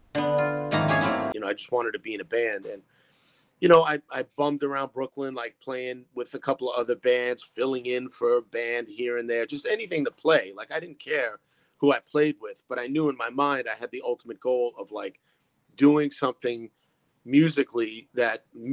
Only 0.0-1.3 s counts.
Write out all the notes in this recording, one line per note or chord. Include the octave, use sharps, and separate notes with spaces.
D3 B3
F4
F2 G#2 D#3 A#3 E4 A#5
C#4 G4 G#4 C#5 G#5 A5
F#3 A3 A#3 C4 E4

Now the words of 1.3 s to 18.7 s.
You know, I just wanted to be in a band. And, you know, I, I bummed around Brooklyn, like playing with a couple of other bands, filling in for a band here and there, just anything to play. Like I didn't care who I played with, but I knew in my mind I had the ultimate goal of like doing something musically that